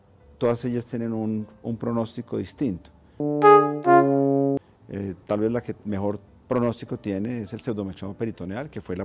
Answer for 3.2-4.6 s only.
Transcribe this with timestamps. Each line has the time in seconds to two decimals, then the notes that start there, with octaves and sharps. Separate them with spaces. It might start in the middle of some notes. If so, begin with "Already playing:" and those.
Already playing: D3
3.43 G#4
3.86 C#3 F4